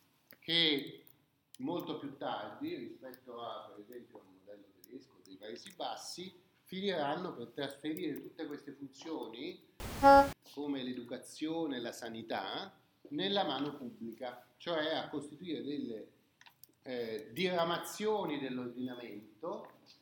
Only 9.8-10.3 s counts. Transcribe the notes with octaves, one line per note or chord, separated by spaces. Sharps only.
C#4